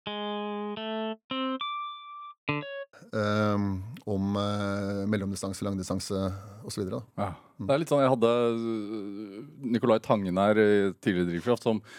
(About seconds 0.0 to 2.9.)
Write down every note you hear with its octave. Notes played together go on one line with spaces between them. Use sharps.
G#3
A3
C4
D6
D3
C#5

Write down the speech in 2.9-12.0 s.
um, om uh, mellomdistanse, langdistanse osv. Ja. Det er litt sånn, Jeg hadde øh, Nicolai Tangen her i tidligere Drivkraft som